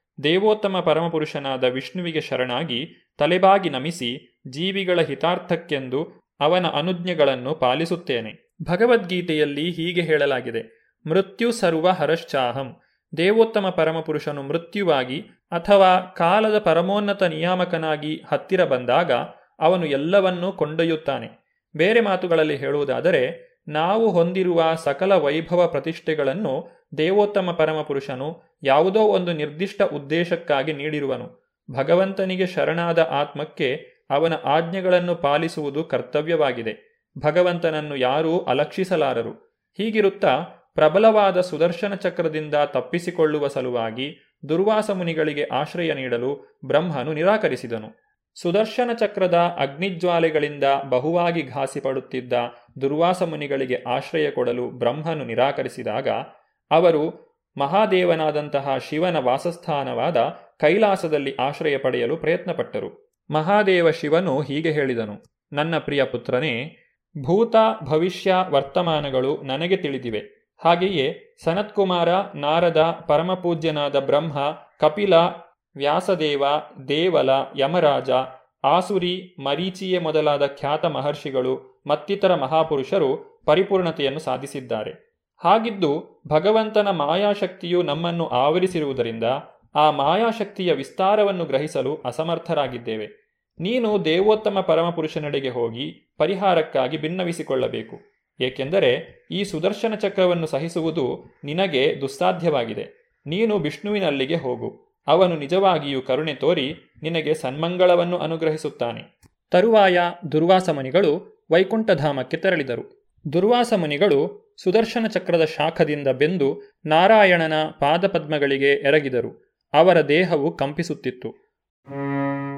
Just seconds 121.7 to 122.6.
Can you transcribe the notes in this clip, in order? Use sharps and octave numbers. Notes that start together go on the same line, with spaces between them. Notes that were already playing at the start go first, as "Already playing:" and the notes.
C#3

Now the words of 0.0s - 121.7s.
ದೇವೋತ್ತಮ ಪರಮಪುರುಷನಾದ ವಿಷ್ಣುವಿಗೆ ಶರಣಾಗಿ ತಲೆಬಾಗಿ ನಮಿಸಿ ಜೀವಿಗಳ ಹಿತಾರ್ಥಕ್ಕೆಂದು ಅವನ ಅನುಜ್ಞೆಗಳನ್ನು ಪಾಲಿಸುತ್ತೇನೆ. ಭಗವದ್ಗೀತೆಯಲ್ಲಿ ಹೀಗೆ ಹೇಳಲಾಗಿದೆ. ಮೃತ್ಯು ಸರ್ವ ಹರಶ್ಚಾಹಂ. ದೇವೋತ್ತಮ ಪರಮಪುರುಷನು ಮೃತ್ಯುವಾಗಿ ಅಥವಾ ಕಾಲದ ಪರಮೋನ್ನತ ನಿಯಾಮಕನಾಗಿ ಹತ್ತಿರ ಬಂದಾಗ ಅವನು ಎಲ್ಲವನ್ನೂ ಕೊಂಡೊಯ್ಯುತ್ತಾನೆ. ಬೇರೆ ಮಾತುಗಳಲ್ಲಿ ಹೇಳುವುದಾದರೆ, ನಾವು ಹೊಂದಿರುವ ಸಕಲ ವೈಭವ ಪ್ರತಿಷ್ಠೆಗಳನ್ನು ದೇವೋತ್ತಮ ಪರಮಪುರುಷನು ಯಾವುದೋ ಒಂದು ನಿರ್ದಿಷ್ಟ ಉದ್ದೇಶಕ್ಕಾಗಿ ನೀಡಿರುವನು. ಭಗವಂತನಿಗೆ ಶರಣಾದ ಆತ್ಮಕ್ಕೆ ಅವನ ಆಜ್ಞೆಗಳನ್ನು ಪಾಲಿಸುವುದು ಕರ್ತವ್ಯವಾಗಿದೆ. ಭಗವಂತನನ್ನು ಯಾರೂ ಅಲಕ್ಷಿಸಲಾರರು. ಹೀಗಿರುತ್ತಾ ಪ್ರಬಲವಾದ ಸುದರ್ಶನ ಚಕ್ರದಿಂದ ತಪ್ಪಿಸಿಕೊಳ್ಳುವ ಸಲುವಾಗಿ ದುರ್ವಾಸ ಮುನಿಗಳಿಗೆ ಆಶ್ರಯ ನೀಡಲು ಬ್ರಹ್ಮನು ನಿರಾಕರಿಸಿದನು. ಸುದರ್ಶನ ಚಕ್ರದ ಅಗ್ನಿಜ್ವಾಲೆಗಳಿಂದ ಬಹುವಾಗಿ ಘಾಸಿಪಡುತ್ತಿದ್ದ ದುರ್ವಾಸ ಮುನಿಗಳಿಗೆ ಆಶ್ರಯ ಕೊಡಲು ಬ್ರಹ್ಮನು ನಿರಾಕರಿಸಿದಾಗ ಅವರು ಮಹಾದೇವನಾದಂತಹ ಶಿವನ ವಾಸಸ್ಥಾನವಾದ ಕೈಲಾಸದಲ್ಲಿ ಆಶ್ರಯ ಪಡೆಯಲು ಪ್ರಯತ್ನಪಟ್ಟರು. ಮಹಾದೇವ ಶಿವನು ಹೀಗೆ ಹೇಳಿದನು, ನನ್ನ ಪ್ರಿಯ ಪುತ್ರನೇ, ಭೂತ ಭವಿಷ್ಯ ವರ್ತಮಾನಗಳು ನನಗೆ ತಿಳಿದಿವೆ. ಹಾಗೆಯೇ ಸನತ್ಕುಮಾರ, ನಾರದ ಪರಮಪೂಜ್ಯನಾದ ಬ್ರಹ್ಮ, ಕಪಿಲ, ವ್ಯಾಸದೇವ, ದೇವಲ, ಯಮರಾಜ, ಆಸುರಿ, ಮರೀಚಿಯೇ ಮೊದಲಾದ ಖ್ಯಾತ ಮಹರ್ಷಿಗಳು ಮತ್ತಿತರ ಮಹಾಪುರುಷರು ಪರಿಪೂರ್ಣತೆಯನ್ನು ಸಾಧಿಸಿದ್ದಾರೆ. ಹಾಗಿದ್ದು ಭಗವಂತನ ಮಾಯಾಶಕ್ತಿಯು ನಮ್ಮನ್ನು ಆವರಿಸಿರುವುದರಿಂದ ಆ ಮಾಯಾಶಕ್ತಿಯ ವಿಸ್ತಾರವನ್ನು ಗ್ರಹಿಸಲು ಅಸಮರ್ಥರಾಗಿದ್ದೇವೆ. ನೀನು ದೇವೋತ್ತಮ ಪರಮಪುರುಷನೆಡೆಗೆ ಹೋಗಿ ಪರಿಹಾರಕ್ಕಾಗಿ ಭಿನ್ನವಿಸಿಕೊಳ್ಳಬೇಕು ಏಕೆಂದರೆ ಈ ಸುದರ್ಶನ ಚಕ್ರವನ್ನು ಸಹಿಸುವುದು ನಿನಗೆ ದುಸ್ಸಾಧ್ಯವಾಗಿದೆ. ನೀನು ವಿಷ್ಣುವಿನಲ್ಲಿಗೆ ಹೋಗು. ಅವನು ನಿಜವಾಗಿಯೂ ಕರುಣೆ ತೋರಿ ನಿನಗೆ ಸನ್ಮಂಗಳವನ್ನು ಅನುಗ್ರಹಿಸುತ್ತಾನೆ. ತರುವಾಯ ದುರ್ವಾಸ ಮುನಿಗಳು ವೈಕುಂಠಧಾಮಕ್ಕೆ ತೆರಳಿದರು. ದುರ್ವಾಸ ಮುನಿಗಳು ಸುದರ್ಶನ ಚಕ್ರದ ಶಾಖದಿಂದ ಬೆಂದು ನಾರಾಯಣನ ಪಾದಪದ್ಮಗಳಿಗೆ ಎರಗಿದರು. ಅವರ ದೇಹವು ಕಂಪಿಸುತ್ತಿತ್ತು.